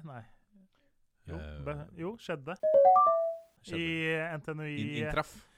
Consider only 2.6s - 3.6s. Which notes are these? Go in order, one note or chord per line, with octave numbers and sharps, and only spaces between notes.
D#5
C#5
F#5
D6
E5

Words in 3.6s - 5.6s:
skjedde. I NTNUI Inn, inntraff.